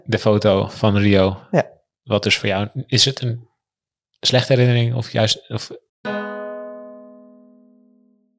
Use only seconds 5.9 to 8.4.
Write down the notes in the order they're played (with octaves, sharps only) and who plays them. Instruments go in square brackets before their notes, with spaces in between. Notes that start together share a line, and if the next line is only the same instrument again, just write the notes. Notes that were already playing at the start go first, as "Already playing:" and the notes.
[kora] G#3 B3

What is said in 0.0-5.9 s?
de foto van Rio. Ja. Wat dus voor jou... Is het een slechte herinnering? Of juist... Of